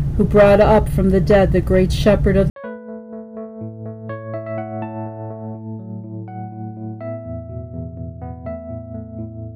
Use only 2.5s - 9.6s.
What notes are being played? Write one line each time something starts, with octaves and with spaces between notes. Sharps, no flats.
C#5
A3 B4
A3
A3
A3
A2
A3
A2 C#5
A2 E5
E5
A2 F#5
A2 A5
A3
A3
A2
F#3
A2
F#3 F#5
A2
A2
B3 E5
E2
B2
E2
E2
B3
A3 E5
A2
A3
A2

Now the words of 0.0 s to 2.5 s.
who brought up from the dead the great shepherd of